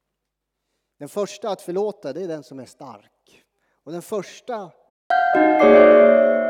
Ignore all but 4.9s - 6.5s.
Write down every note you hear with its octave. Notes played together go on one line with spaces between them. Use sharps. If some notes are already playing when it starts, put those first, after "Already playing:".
F5 F#5 F6 G6
D#4 F#4 D#5
A#3 G#4 C#5 D5 D6 C7
C5 E5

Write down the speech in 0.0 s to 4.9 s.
Den första att förlåta, det är den som är stark. Och den första